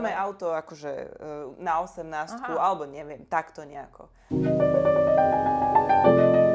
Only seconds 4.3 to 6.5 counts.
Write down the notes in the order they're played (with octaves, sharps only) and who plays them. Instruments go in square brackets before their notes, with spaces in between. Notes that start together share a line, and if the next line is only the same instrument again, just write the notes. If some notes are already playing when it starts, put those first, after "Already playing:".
[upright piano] C3 D#3 F#3
D#5
D5
C#5
D5
D5
D#5
G5
G#5
G#5
G#5
A5
G5
C3 F3 A3 D5
D#5
D#5